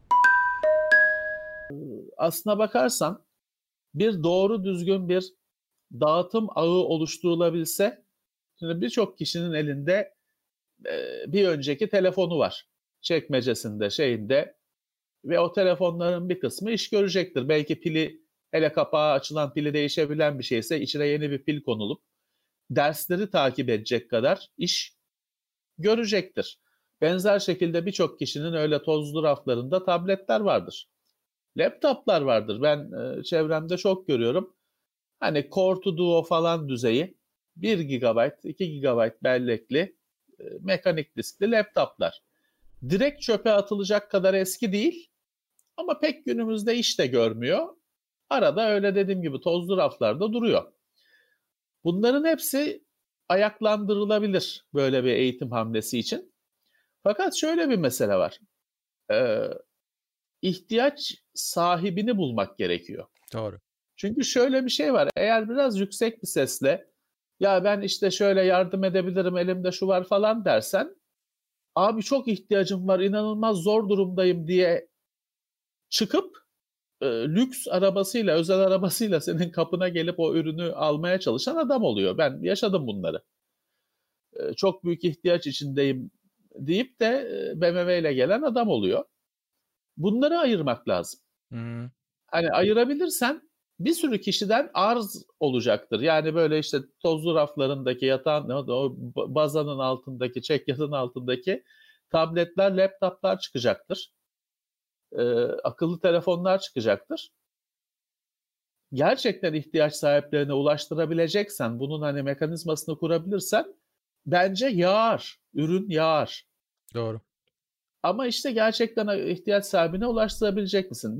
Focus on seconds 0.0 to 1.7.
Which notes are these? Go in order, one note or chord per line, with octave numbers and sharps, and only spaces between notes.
B5
G6
D#5
G#6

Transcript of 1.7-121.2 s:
aslına bakarsan bir doğru düzgün bir dağıtım ağı oluşturulabilse şimdi birçok kişinin elinde e, bir önceki telefonu var. Çekmecesinde şeyinde ve o telefonların bir kısmı iş görecektir. Belki pili hele kapağı açılan pili değişebilen bir şeyse içine yeni bir pil konulup dersleri takip edecek kadar iş görecektir. Benzer şekilde birçok kişinin öyle tozlu raflarında tabletler vardır. Laptoplar vardır. Ben e, çevremde çok görüyorum. Hani Core to Duo falan düzeyi 1 GB, 2 GB bellekli e, mekanik diskli laptoplar. Direkt çöpe atılacak kadar eski değil ama pek günümüzde iş de görmüyor. Arada öyle dediğim gibi tozlu raflarda duruyor. Bunların hepsi ayaklandırılabilir böyle bir eğitim hamlesi için. Fakat şöyle bir mesele var. Ee, ihtiyaç sahibini bulmak gerekiyor. Doğru. Çünkü şöyle bir şey var. Eğer biraz yüksek bir sesle ya ben işte şöyle yardım edebilirim elimde şu var falan dersen abi çok ihtiyacım var inanılmaz zor durumdayım diye çıkıp e, lüks arabasıyla, özel arabasıyla senin kapına gelip o ürünü almaya çalışan adam oluyor. Ben yaşadım bunları. E, çok büyük ihtiyaç içindeyim deyip de e, BMW ile gelen adam oluyor. Bunları ayırmak lazım. Hmm. Hani ayırabilirsen bir sürü kişiden arz olacaktır. Yani böyle işte tozlu raflarındaki yatağın, o bazanın altındaki, çek yatın altındaki tabletler, laptoplar çıkacaktır. Ee, akıllı telefonlar çıkacaktır. Gerçekten ihtiyaç sahiplerine ulaştırabileceksen, bunun hani mekanizmasını kurabilirsen bence yağar, ürün yağar. Doğru. Ama işte gerçekten ihtiyaç sahibine ulaştırabilecek misin?